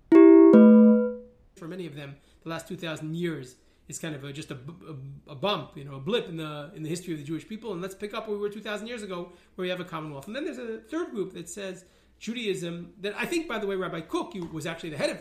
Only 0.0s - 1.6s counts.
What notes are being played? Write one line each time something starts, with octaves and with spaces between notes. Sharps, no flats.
E4 G4
A3 B4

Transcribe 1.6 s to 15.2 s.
For many of them, the last 2,000 years is kind of a, just a, a, a, bump, you know, a blip in the in the history of the Jewish people. And let's pick up where we were 2,000 years ago, where we have a Commonwealth. And then there's a third group that says Judaism, that I think, by the way, Rabbi Kook you, was actually the head of